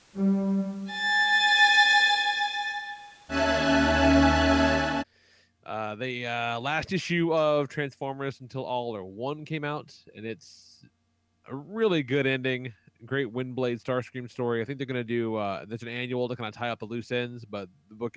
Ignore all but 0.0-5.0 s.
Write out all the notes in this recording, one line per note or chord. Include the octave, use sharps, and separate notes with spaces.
G3
G#5 A6
D#2 C#4 E5 G#5 A5 F#6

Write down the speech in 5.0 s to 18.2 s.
Uh, the uh, last issue of Transformers Until All Are One came out, and it's a really good ending. Great Windblade Starscream story. I think they're going to do. Uh, there's an annual to kind of tie up the loose ends, but the book